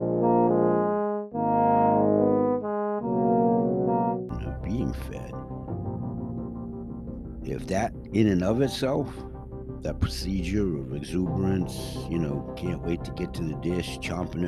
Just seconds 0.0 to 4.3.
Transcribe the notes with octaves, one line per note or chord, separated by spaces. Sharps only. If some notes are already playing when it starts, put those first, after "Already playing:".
Already playing: A#1 A#2 F3 G#3
A#3
G#3
G#1 G#2 D#3 G#3 A#3
B3
G#3
C#2 B2 F#3 A#3
A#3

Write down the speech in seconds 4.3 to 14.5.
of being fed. If that, in and of itself, that procedure of exuberance, you know, can't wait to get to the dish, chomping